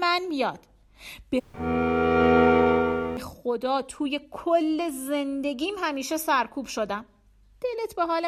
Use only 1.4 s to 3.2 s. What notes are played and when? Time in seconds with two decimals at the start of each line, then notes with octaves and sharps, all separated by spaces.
1.56 E2 A#4